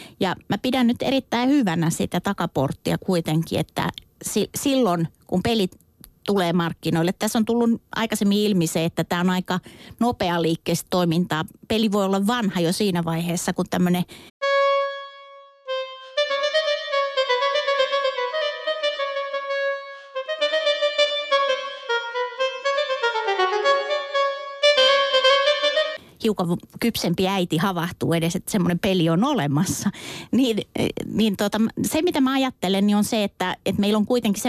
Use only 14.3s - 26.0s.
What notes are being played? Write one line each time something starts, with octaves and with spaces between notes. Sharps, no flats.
C#5
C5
D5
C#5
D5
D#5
D5
C#5
C5
B4
C#5
D5
C#5
C5
C#5
C5
B4
D#5
D5
D#5
D5
C#5
C#5
C#5
C#5
C5
D#5
D5
D#5
D5
D5
D5
C#5
C5
A#4
B4
C5
C#5
D5
C5
A#4
A4
G4
F#4
G#4
C#5
D5
C#5
D5
C5
C#5
C5
C5
C#5
D5
D5
D#5